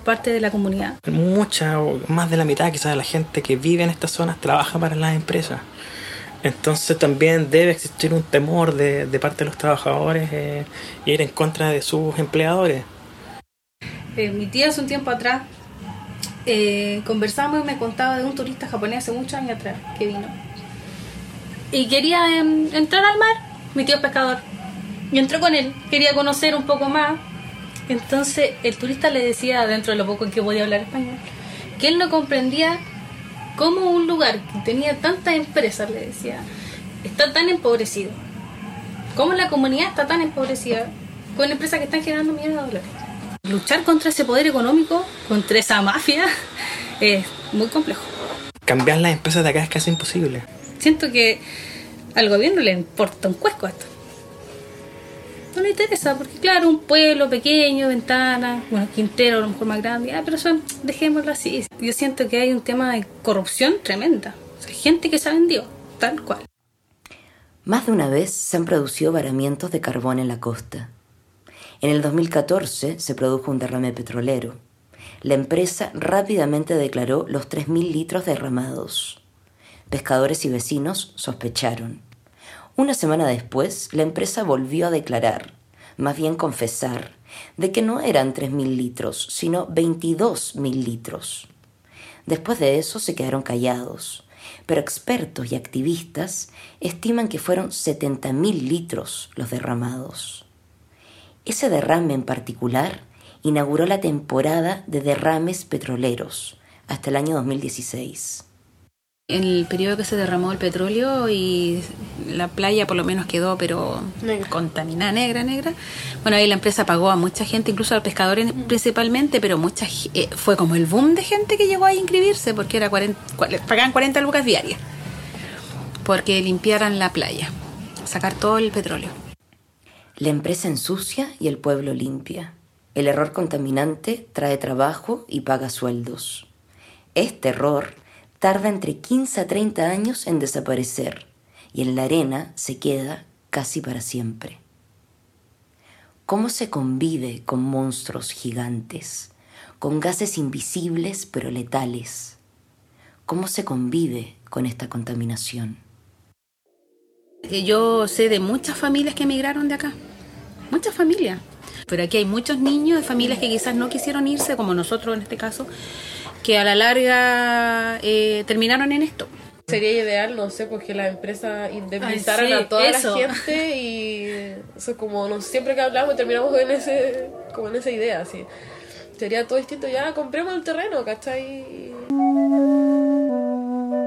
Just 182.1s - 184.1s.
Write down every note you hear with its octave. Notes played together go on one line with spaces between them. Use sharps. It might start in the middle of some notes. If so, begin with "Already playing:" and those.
Already playing: C#4
F#5
E5
E5
C#5
D5
B3
D5